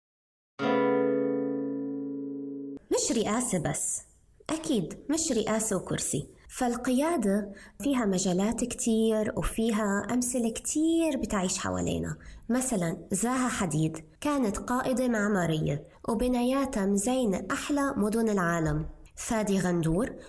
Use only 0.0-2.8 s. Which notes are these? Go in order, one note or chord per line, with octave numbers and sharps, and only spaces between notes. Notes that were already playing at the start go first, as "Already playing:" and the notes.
C#3 A3 B3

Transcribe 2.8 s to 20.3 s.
مش رئاسة بس. أكيد مش رئاسة وكرسي. فالقيادة فيها مجالات كتير وفيها أمثلة كتير بتعيش حوالينا. مثلا زاها حديد كانت قائدة معمارية وبناياتها مزينة أحلى مدن العالم. فادي غندور